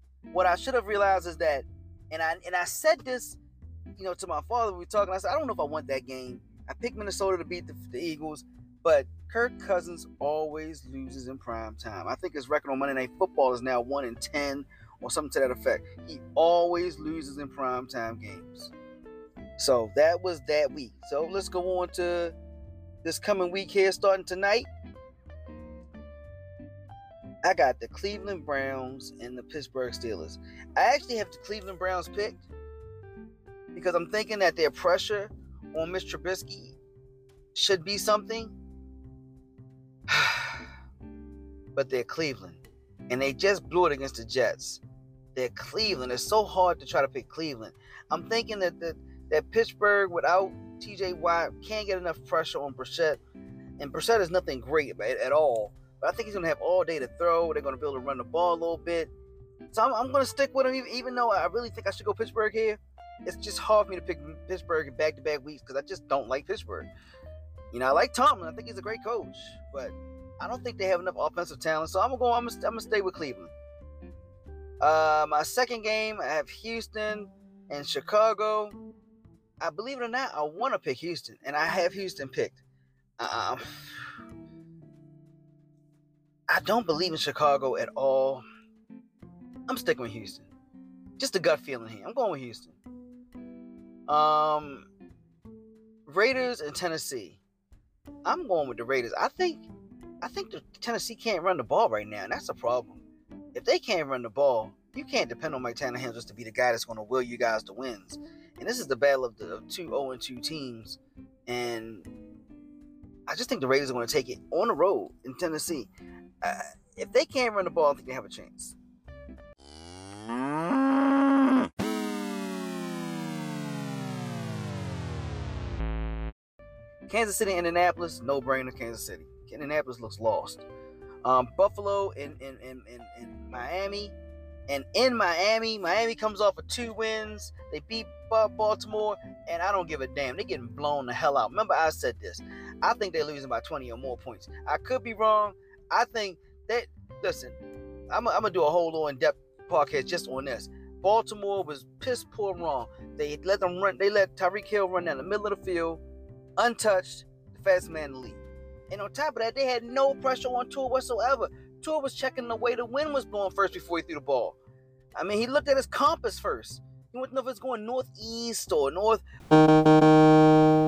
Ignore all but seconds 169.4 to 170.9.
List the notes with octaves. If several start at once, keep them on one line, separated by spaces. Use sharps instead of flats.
D#3
D#3
D#3
D#3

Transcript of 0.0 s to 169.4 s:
What I should have realized is that, and I and I said this, you know, to my father. We were talking. I said, I don't know if I want that game. I picked Minnesota to beat the, the Eagles, but Kirk Cousins always loses in prime time. I think his record on Monday Night Football is now one in ten or something to that effect. He always loses in prime time games. So that was that week. So let's go on to this coming week here, starting tonight. I got the Cleveland Browns and the Pittsburgh Steelers. I actually have the Cleveland Browns picked because I'm thinking that their pressure on Mr. Trubisky should be something. but they're Cleveland. And they just blew it against the Jets. They're Cleveland. It's so hard to try to pick Cleveland. I'm thinking that the that Pittsburgh without TJ Watt can't get enough pressure on Brissett. And Brissett is nothing great at, at all. But I think he's going to have all day to throw. They're going to be able to run the ball a little bit. So I'm, I'm going to stick with him, even, even though I really think I should go Pittsburgh here. It's just hard for me to pick Pittsburgh in back to back weeks because I just don't like Pittsburgh. You know, I like Tomlin. I think he's a great coach, but I don't think they have enough offensive talent. So I'm gonna go. I'm gonna, stay with Cleveland. Uh, my second game, I have Houston and Chicago. I believe it or not, I want to pick Houston, and I have Houston picked. Um, I don't believe in Chicago at all. I'm sticking with Houston. Just a gut feeling here. I'm going with Houston. Um, Raiders and Tennessee. I'm going with the Raiders. I think, I think the Tennessee can't run the ball right now, and that's a problem. If they can't run the ball, you can't depend on Mike Tannehill just to be the guy that's going to will you guys to wins. And this is the battle of the two 0 2 teams And I just think the Raiders are going to take it on the road in Tennessee. Uh, if they can't run the ball, I think they have a chance. Kansas City, Indianapolis, no brainer. Kansas City. Indianapolis looks lost. Um, Buffalo and in, in, in, in, Miami. And in Miami, Miami comes off of two wins. They beat Baltimore, and I don't give a damn. They're getting blown the hell out. Remember, I said this. I think they're losing by 20 or more points. I could be wrong. I think that, listen, I'm, I'm to do a whole in depth podcast just on this. Baltimore was piss poor wrong. They let them run, they let Tyreek Hill run down the middle of the field, untouched, the fastest man league. And on top of that, they had no pressure on Tua whatsoever. Tua was checking the way the wind was blowing first before he threw the ball. I mean, he looked at his compass first. He wouldn't know if it's going northeast or north,